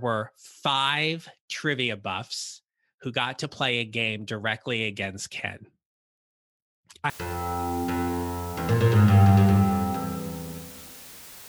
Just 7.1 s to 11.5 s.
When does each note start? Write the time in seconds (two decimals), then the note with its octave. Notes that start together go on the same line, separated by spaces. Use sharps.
7.20 F2
7.88 F2
8.57 E2
8.69 A#2
8.81 A#2
8.92 G#2
9.08 G2
9.26 G2
9.37 G2
9.49 F2
9.94 E2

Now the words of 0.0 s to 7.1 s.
were five trivia buffs who got to play a game directly against Ken. I